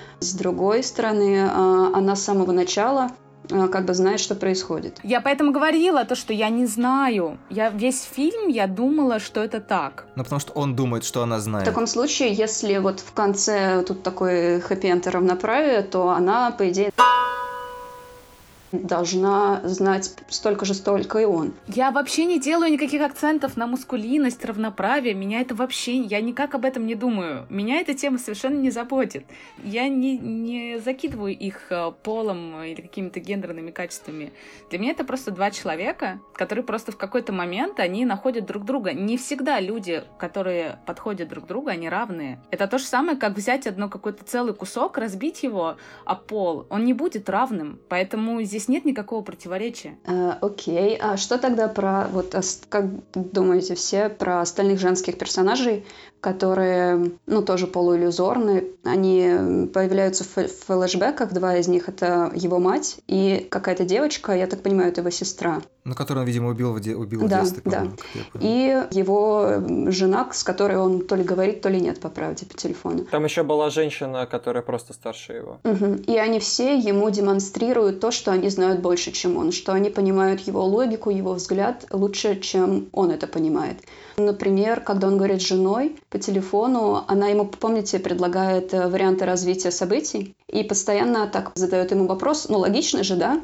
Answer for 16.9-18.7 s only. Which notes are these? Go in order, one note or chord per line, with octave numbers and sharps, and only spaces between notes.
B4 C#5 B5 D#6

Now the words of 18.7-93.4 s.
должна знать столько же, столько и он. Я вообще не делаю никаких акцентов на мускулинность, равноправие. Меня это вообще... Я никак об этом не думаю. Меня эта тема совершенно не заботит. Я не, не закидываю их э, полом или какими-то гендерными качествами. Для меня это просто просто два человека, которые просто в какой-то момент они находят друг друга. Не всегда люди, которые подходят друг другу, они равные. Это то же самое, как взять одно какой-то целый кусок, разбить его о пол. Он не будет равным, поэтому здесь нет никакого противоречия. Э, окей, а что тогда про, вот как думаете все, про остальных женских персонажей, которые, ну, тоже полуиллюзорны. Они появляются в флешбеках, два из них— это его мать и какая-то девочка, я так понимаю, это его сестра. Ну, которую он, видимо, убил в, де- убил да, в детстве. Да, И его жена, с которой он то ли говорит, то ли нет, по правде, по телефону. Там еще была женщина, которая просто старше его. Угу. И они все ему демонстрируют то, что они знают больше, чем он, что они понимают его логику, его взгляд лучше, чем он это понимает. Например, когда он говорит с женой по телефону, она ему, помните, предлагает э, варианты развития событий и постоянно так задает ему вопрос, ну, логично же, да?